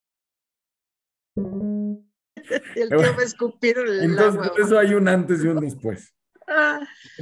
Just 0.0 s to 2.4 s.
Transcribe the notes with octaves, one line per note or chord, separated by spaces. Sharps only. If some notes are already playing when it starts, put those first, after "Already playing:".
G3
F#3
G3
G#3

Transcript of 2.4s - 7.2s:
el tío me escupieron el Entonces, por eso hay un antes y un después. Ah.